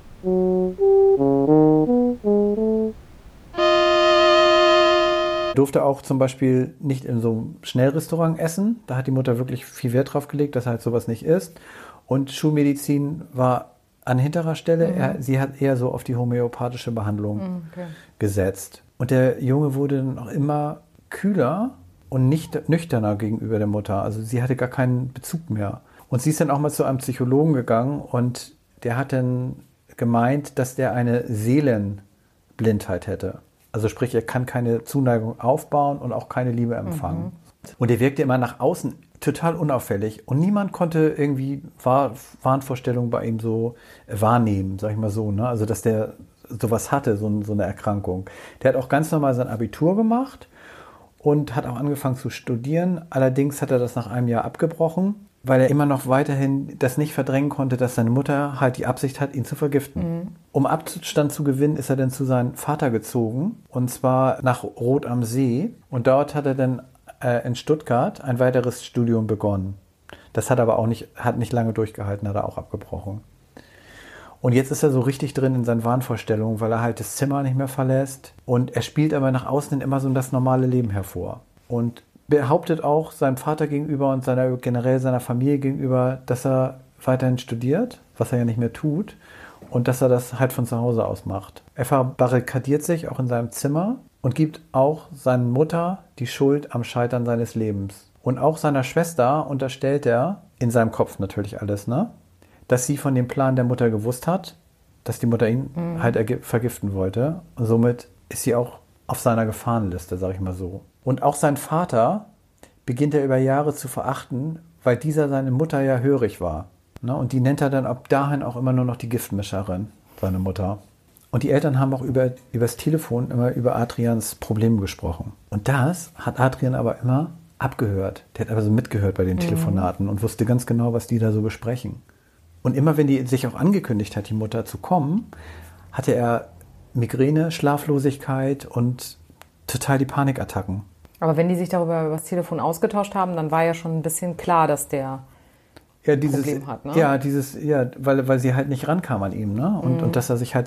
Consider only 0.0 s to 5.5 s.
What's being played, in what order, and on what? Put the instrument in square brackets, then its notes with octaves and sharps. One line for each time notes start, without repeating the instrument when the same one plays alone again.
[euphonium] F#3
G4
C#3
D#3
B3
G#3
A3
[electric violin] F4 D#5